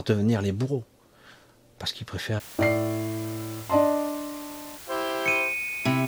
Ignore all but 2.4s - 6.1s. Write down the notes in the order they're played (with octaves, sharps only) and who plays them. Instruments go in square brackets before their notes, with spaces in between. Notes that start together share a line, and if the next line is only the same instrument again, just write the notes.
[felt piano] A2 D5 C7
D4 D5 D#5 A5 C6
[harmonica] E4 G4 C5
[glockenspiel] C#7 D#7
[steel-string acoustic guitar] C3 [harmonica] E4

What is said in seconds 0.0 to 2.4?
devenir les bourreaux. Parce qu'ils préfèrent